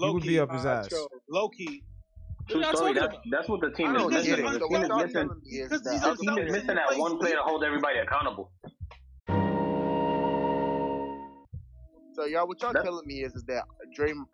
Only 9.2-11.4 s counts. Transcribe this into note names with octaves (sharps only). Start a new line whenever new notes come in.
C#2 G2 E3 A#5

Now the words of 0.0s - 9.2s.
Low he would key, be up his uh, ass. Low key. True story. That's, that's what the team is missing. The team is missing. The team is missing that one player to hold everybody accountable.